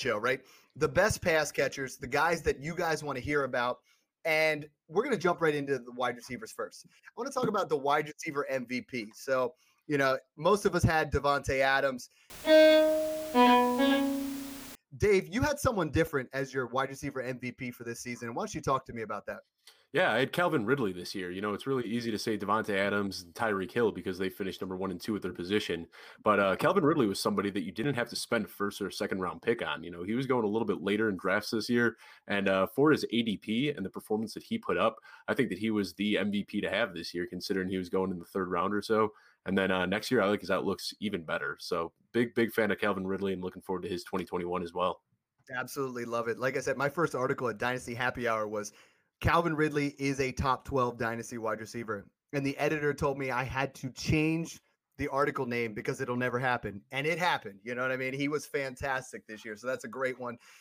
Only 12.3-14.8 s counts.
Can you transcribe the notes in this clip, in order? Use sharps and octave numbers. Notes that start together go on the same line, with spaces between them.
D#4
B3
C#4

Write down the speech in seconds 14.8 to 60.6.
Dave, you had someone different as your wide receiver MVP for this season. Why don't you talk to me about that? Yeah, I had Calvin Ridley this year. You know, it's really easy to say Davante Adams and Tyreek Hill because they finished number one and two at their position. But uh, Calvin Ridley was somebody that you didn't have to spend a first or second round pick on. You know, he was going a little bit later in drafts this year. And uh, for his ADP and the performance that he put up, I think that he was the MVP to have this year, considering he was going in the third round or so. And then uh, next year, I like his outlooks even better. So big, big fan of Calvin Ridley and looking forward to his 2021 as well. Absolutely love it. Like I said, my first article at Dynasty Happy Hour was Calvin Ridley is a top 12 Dynasty wide receiver. And the editor told me I had to change the article name because it'll never happen. And it happened. You know what I mean? He was fantastic this year. So that's a great one.